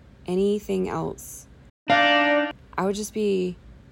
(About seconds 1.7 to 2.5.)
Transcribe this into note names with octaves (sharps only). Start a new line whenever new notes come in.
D4 D#4 D5 F5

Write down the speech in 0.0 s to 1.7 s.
anything else.